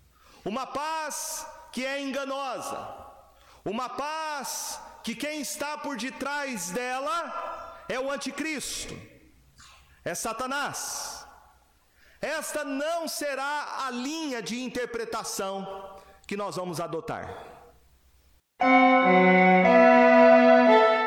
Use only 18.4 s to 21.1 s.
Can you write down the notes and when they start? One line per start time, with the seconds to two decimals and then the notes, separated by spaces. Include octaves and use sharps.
18.61 C4 F#5
19.03 F#3
19.65 B3 E5
20.69 A4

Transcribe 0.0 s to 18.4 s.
uma paz que é enganosa, uma paz que quem está por detrás dela é o anticristo é Satanás. Esta não será a linha de interpretação que nós vamos adotar.